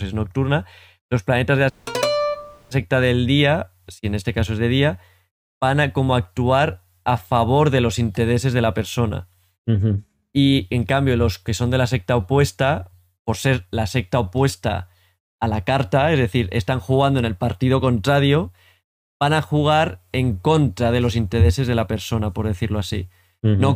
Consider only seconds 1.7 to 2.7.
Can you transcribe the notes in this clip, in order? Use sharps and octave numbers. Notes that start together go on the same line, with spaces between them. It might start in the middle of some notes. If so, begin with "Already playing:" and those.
A#4
B4
D5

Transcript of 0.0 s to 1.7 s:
es nocturna, los planetas de la